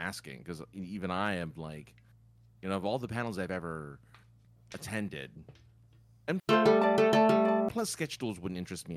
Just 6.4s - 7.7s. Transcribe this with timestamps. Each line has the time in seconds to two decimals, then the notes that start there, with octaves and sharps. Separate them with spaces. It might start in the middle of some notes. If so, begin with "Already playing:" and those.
6.49 A3 F4 A4 C5
6.65 G3 A4
6.81 D5 A5
6.98 A3 A4
7.13 A3 D5 A5
7.29 G3 A4
7.45 D5 A5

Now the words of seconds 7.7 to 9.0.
plus sketch duels wouldn't interest me